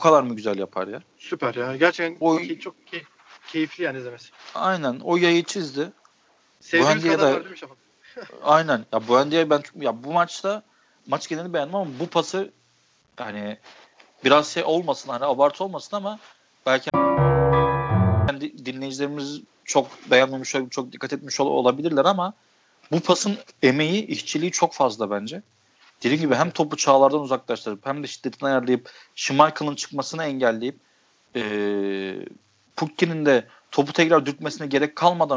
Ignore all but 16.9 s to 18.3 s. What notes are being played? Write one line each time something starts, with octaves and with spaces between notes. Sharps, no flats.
C#4 F4 D5 B5 D7
C#2 A#4
B5 D6 D#6 G#6 A6 B6
F#2 A2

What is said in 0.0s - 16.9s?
kadar mı güzel yapar ya? Süper ya. Gerçekten o, key, çok key, keyifli yani izlemesi. Aynen. O yayı çizdi. Sevdiğimiz kadar da, Şafak? aynen. Ya Buendia'yı ben ya bu maçta maç genelini beğendim ama bu pası hani biraz şey olmasın hani abartı olmasın ama belki